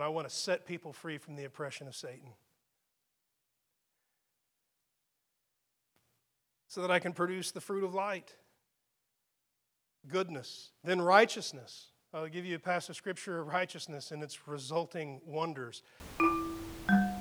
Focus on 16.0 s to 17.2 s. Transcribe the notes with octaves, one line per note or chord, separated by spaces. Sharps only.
E4
G3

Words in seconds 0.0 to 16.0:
I want to set people free from the oppression of Satan. So that I can produce the fruit of light, goodness, then righteousness. I'll give you a passage of scripture of righteousness and its resulting wonders.